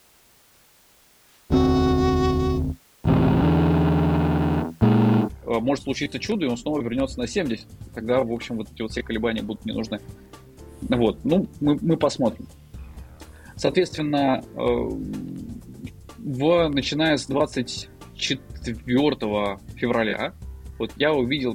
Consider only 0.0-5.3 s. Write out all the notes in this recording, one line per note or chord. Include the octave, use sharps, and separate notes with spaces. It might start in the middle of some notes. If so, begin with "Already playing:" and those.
E1 D2 C4 F#4
E1 A1 C3
E2 D3
A#2 G#3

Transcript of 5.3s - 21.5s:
может случиться чудо, и он снова вернется на 70. Тогда, в общем, вот эти вот все колебания будут не нужны. Вот, ну, мы, мы посмотрим. Соответственно, э, в, начиная с 24 февраля, вот я увидел